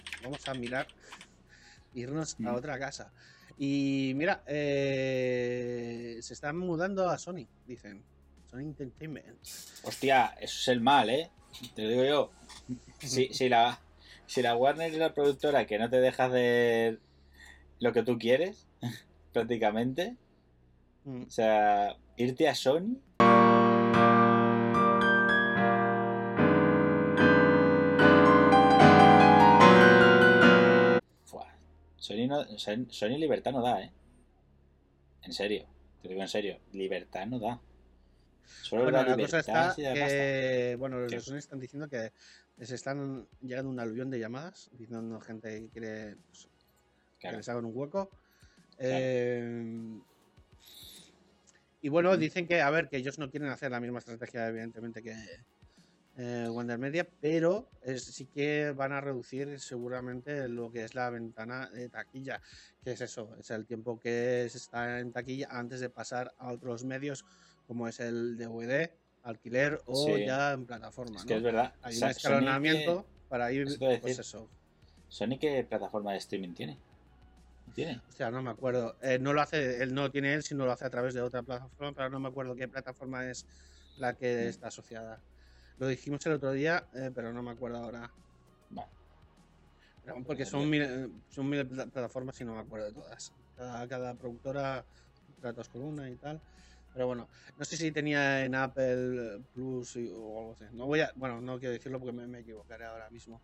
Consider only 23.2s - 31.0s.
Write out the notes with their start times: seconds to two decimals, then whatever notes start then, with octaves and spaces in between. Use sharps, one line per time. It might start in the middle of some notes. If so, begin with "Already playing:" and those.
Already playing: A#2 G3 A#3 C#6
23.93 A#2 G3 A#3 D6
24.74 A#2 G3 A#3 D6
25.01 G6
25.29 G#6
25.55 A#2 G3 A#3
26.37 F#2 D#3 G#3 B3 D4
27.17 F#2 D#3 G#3 B3 D4 G6
27.99 F#2 D#3 G#3 B3 D4 F#6
28.25 C6
28.52 G5
28.70 G5
28.79 F#2 D#3 G#3 B3 D4 F#5
28.99 G5
29.20 G#5
29.40 A#5
29.60 A#2 F#3 B3 C6
29.75 G6
29.81 F#6
30.01 F6
30.21 F#6
30.41 A#2 F#3 B3 F6